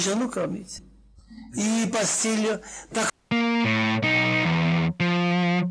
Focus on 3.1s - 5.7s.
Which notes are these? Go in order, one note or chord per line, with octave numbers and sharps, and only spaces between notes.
A#3
A2
B1 D#4
E2
F3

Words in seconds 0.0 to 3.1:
жену кормить. И постелью. Так